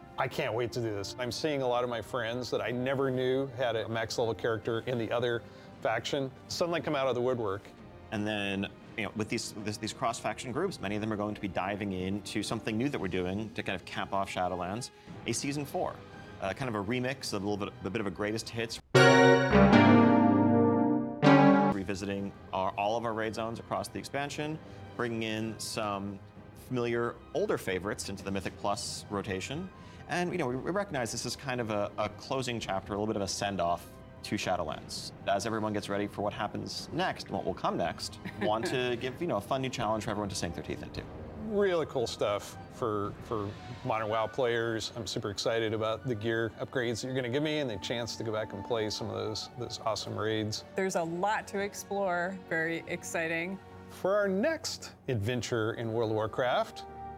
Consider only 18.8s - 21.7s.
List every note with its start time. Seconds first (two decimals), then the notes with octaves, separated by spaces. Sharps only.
18.95 C3 F#4 A#4 C#5 F#6 A#6
19.50 C#2 C#3 G3
19.72 G#2 C3 A#3 D4
21.23 D3 G3 C#4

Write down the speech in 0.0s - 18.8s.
I can't wait to do this. I'm seeing a lot of my friends that I never knew had a max level character in the other faction suddenly come out of the woodwork. And then, you know, with these this, these cross faction groups, many of them are going to be diving into something new that we're doing to kind of cap off Shadowlands, a season four. Uh, kind of a remix of a little bit, a bit of a greatest hits,